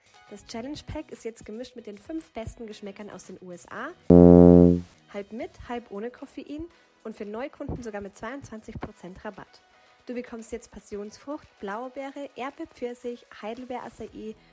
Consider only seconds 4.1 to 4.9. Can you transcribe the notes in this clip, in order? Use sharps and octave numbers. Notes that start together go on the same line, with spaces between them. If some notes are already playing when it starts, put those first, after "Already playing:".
Already playing: F2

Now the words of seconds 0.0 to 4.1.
Das Challenge Pack ist jetzt gemischt mit den fünf besten Geschmäckern aus den USA,